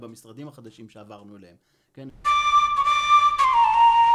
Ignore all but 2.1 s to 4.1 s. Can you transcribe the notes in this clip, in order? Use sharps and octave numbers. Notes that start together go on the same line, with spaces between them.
D6
C#6
D6
C#6
C6
A#5
A5
A#5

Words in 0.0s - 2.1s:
במשרדים החדשים שעברנו אליהם. כן,